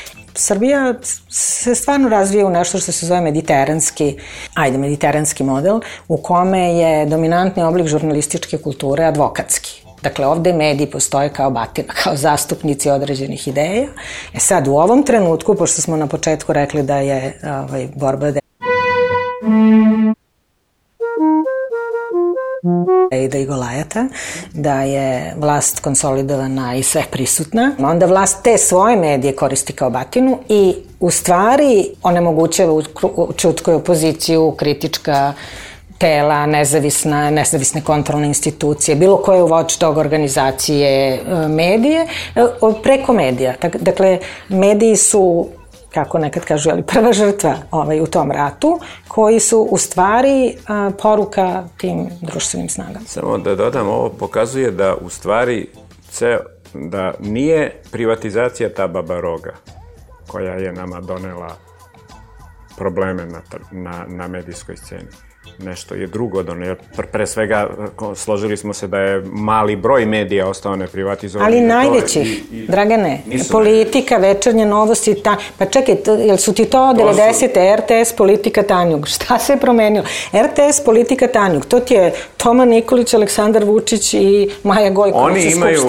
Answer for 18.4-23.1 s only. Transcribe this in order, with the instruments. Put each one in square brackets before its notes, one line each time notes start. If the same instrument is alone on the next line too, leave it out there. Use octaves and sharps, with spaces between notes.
[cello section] B4
A3
[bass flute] A#4
D#4
C5
A#4
A#4
F4
C5
F3
F#4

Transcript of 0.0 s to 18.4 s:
Srbija se stvarno razvija u nešto što se zove mediteranski, ajde, mediteranski model, u kome je dominantni oblik žurnalističke kulture advokatski. Dakle, ovde mediji postoje kao batina, kao zastupnici određenih ideja. E sad, u ovom trenutku, pošto smo na početku rekli da je ovaj, borba da